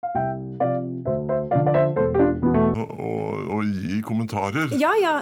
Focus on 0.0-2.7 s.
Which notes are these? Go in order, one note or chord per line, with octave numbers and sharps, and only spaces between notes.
F5
C2 E5 G5
C3 F3 D5 F5
D2 C5 E5
C5 E5
D3 F3 D5 F5
D5
C5 E5
E1 A4 C5
G4
D4 F4
E2 B2 B3
A3